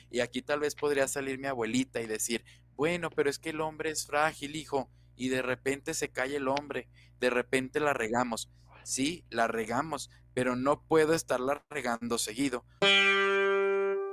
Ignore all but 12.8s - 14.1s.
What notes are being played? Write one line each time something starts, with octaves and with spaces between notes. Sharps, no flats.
G3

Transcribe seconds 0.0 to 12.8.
Y aquí tal vez podría salir mi abuelita y decir, bueno, pero es que el hombre es frágil, hijo, y de repente se cae el hombre, de repente la regamos. Sí, la regamos, pero no puedo estarla regando seguido.